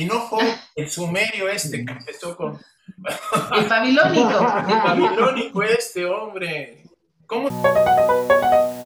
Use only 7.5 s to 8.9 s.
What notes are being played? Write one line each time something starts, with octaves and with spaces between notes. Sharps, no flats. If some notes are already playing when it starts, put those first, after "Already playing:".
Already playing: B2 F#3
C#5
D#5
F#5
D#5
B4
C#5
F#5
D#5